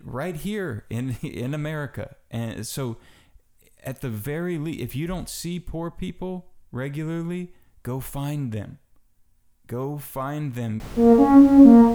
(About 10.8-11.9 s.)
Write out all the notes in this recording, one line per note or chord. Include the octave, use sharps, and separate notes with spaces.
A#3
C#4
C#4
A#3